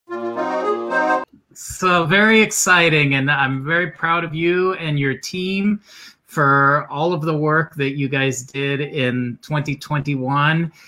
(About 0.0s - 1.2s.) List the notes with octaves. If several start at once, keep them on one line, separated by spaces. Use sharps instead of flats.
A#2 F4
F4
F#3 C4 D#4 F4
F#4
A#2 G#4
F#3 C4 D#4 C5
C5